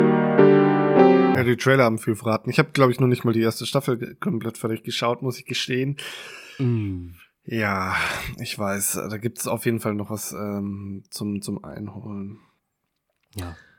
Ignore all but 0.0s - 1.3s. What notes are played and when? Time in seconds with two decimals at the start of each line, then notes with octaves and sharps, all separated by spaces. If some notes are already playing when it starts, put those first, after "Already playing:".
Already playing: D#3 G3 A#3 D#4 F#4
0.38 D3 G3 D4 G4
0.96 F#3 C4 G4